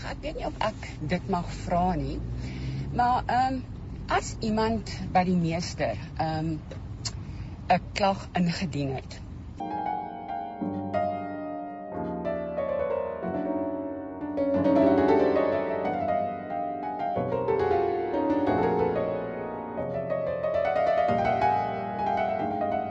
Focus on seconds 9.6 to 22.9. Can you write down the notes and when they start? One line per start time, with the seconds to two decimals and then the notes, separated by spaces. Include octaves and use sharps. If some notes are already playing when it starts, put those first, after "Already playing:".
Already playing: A#1 G#2 D#3 F#3 A#3 F5 G5
9.71 G#5
9.78 G5
9.86 F#5 G#5
10.29 F5 G5
10.61 G1 G2 D3 F#3
10.94 D#5 F5
11.92 D#2 C#3 F3
12.25 D5 E5
12.57 C#5 D#5
12.69 C5 D5
12.79 B4 C#5
12.90 A#4 C5
13.22 F#1 F#2 C#3 F#3 E4 F#4
13.33 D4 E4
13.45 C#4 D#4
14.21 D4
14.37 C#4
14.54 G1 F#2 C#3 E3 G#3 D4
14.64 C#4 D#4
14.75 D4 E4
14.82 G4
14.86 E4 F#4
14.98 F#4 G#4
15.08 G4 A4
15.19 C5 D5
15.36 C#5 D#5
15.52 D5 E5
15.68 D5 E5
15.84 G2 E3 G3 B3 F#5
15.93 F5
16.00 E5
16.08 D#5 F5
16.50 F5 G5
16.83 F#5 G#5
16.99 F5 G5
17.16 B1 B2 G3 C4 B4 C#5
17.32 A#4 C5
17.48 G4 A4
17.59 F#4 G#4
17.71 F4 G4
18.13 C#4 D#4
18.30 D4
18.47 A#1 A#2 F3 A3 C4 F#4 G#4
18.58 A4
18.63 G#4 A#4
18.79 A4 B4
18.96 C#5 D#5
19.77 E2 C3 F3 C#5 D#5
19.94 D5 E5
20.10 C#5 D#5
20.27 C5 D5
20.43 C#5 D#5
20.54 D5 E5
20.65 E5 F#5
20.76 D#5 F5
20.87 D5 E5
20.97 D#5 F5
21.08 C2 A#2 G3 D#5 F5
21.18 G5
21.25 E5 F#5
21.41 F#5 G#5
21.99 G#5
22.06 F5 G5
22.17 E5 F#5
22.28 E5 F#5
22.39 A1 G2 D#3 G#3 F5 G5
22.50 F5 G5
22.61 D#5 F5
22.72 E5 F#5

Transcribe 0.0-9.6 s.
Ek weet nie of ek dit mag vra nie. Maar ehm um, as iemand by die meester ehm um, 'n klag ingedien het